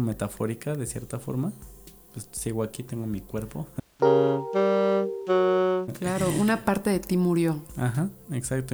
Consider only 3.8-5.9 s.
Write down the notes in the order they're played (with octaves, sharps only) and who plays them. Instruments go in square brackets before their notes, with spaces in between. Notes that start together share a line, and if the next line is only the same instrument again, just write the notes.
[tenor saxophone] C#3 [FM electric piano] G4 A#4
[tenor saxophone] G3
F#3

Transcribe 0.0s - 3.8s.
Metafórica de cierta forma. Pues sigo aquí, tengo mi cuerpo.